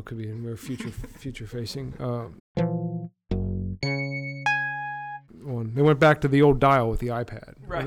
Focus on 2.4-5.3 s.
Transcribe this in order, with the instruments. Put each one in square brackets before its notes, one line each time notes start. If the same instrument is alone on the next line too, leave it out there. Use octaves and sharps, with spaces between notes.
[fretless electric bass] A#2 E3 F3
F#1 F#2
[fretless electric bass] C#3 [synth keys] C#7
[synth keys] G#5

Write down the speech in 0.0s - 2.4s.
It could be a future future facing uh,